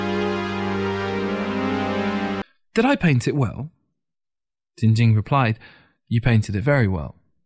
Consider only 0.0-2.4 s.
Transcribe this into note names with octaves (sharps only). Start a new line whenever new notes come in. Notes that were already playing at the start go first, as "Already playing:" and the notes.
Already playing: G2 G3 F4 G#4
G2 G3 G4 A#4
G#3 C4
G2 G3